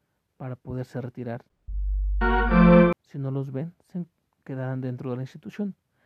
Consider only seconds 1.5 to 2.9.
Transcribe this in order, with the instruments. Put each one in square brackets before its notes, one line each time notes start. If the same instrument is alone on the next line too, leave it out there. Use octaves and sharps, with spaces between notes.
[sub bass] G1
[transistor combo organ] A#3 F#4
[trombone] F3 [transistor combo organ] A3 [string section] C5 D6